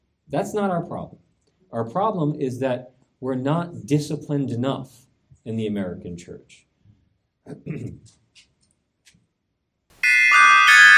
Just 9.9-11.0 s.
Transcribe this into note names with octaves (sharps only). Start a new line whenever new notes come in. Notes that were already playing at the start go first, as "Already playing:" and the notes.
F#6 A6 B6 C7 D#7 E7
D6 D#6 F#6 G6
F6 G#6 A6 C#7 D#7 G7